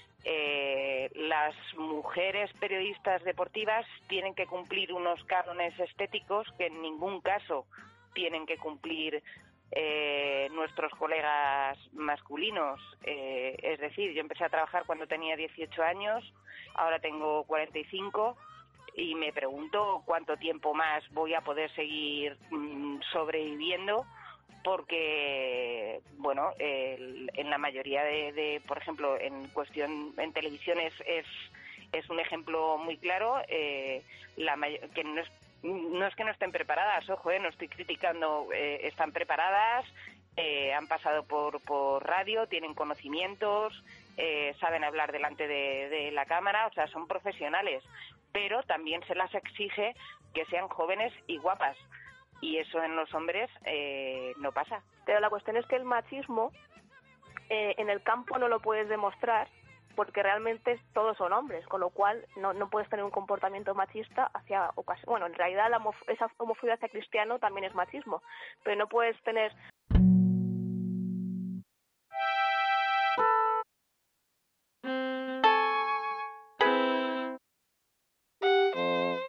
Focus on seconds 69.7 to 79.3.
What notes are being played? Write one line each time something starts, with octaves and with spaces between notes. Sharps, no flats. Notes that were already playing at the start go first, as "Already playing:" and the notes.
A#2 F#3
E5 G5
A4 B4
C4
A4 G#5 C#6
C4 E4 G#4 B4 B5
G4 F#5
F2 C5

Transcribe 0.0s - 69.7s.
Eh, las mujeres periodistas deportivas tienen que cumplir unos cánones estéticos que en ningún caso tienen que cumplir eh, nuestros colegas masculinos. Eh, es decir, yo empecé a trabajar cuando tenía 18 años, ahora tengo 45 y me pregunto cuánto tiempo más voy a poder seguir mm, sobreviviendo porque bueno en la mayoría de, por ejemplo en cuestión en televisión es, es, un ejemplo muy claro eh, la que no es no es que no estén preparadas, ojo, eh, no estoy criticando, eh, están preparadas, eh, han pasado por, por radio, tienen conocimientos, saben hablar delante de, la cámara, o sea, son profesionales, pero también se las exige que sean jóvenes y guapas. Y eso en los hombres no pasa. Pero la cuestión es que el machismo en el campo no lo puedes demostrar porque realmente todos son hombres, con lo cual no, no puedes tener un comportamiento machista hacia bueno, en realidad la esa homofobia hacia cristiano también es machismo, pero no puedes tener